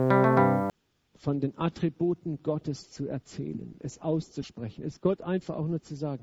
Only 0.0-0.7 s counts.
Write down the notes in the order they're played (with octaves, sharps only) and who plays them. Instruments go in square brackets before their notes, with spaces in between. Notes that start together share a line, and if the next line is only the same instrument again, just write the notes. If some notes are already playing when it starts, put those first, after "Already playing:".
Already playing: [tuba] C3
[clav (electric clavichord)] G3
A3
G2 G3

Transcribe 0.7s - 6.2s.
von den Attributen Gottes zu erzählen, es auszusprechen, es Gott einfach auch nur zu sagen,